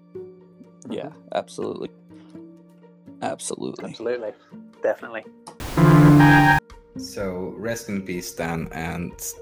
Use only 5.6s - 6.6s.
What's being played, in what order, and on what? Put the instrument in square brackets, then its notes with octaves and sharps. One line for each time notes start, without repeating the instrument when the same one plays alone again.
[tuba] D3 [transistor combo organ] E3 F3
[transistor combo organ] G5 G#5 A#5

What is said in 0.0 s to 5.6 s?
Yeah, absolutely, absolutely, absolutely, definitely.